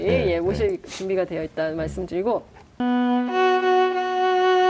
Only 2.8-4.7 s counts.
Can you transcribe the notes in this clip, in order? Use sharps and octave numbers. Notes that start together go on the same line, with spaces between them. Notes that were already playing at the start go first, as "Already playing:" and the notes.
Already playing: B3
F#4
F#4
F#4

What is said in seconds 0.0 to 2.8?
네, 예, 모실 준비가 되어 있다는 말씀드리고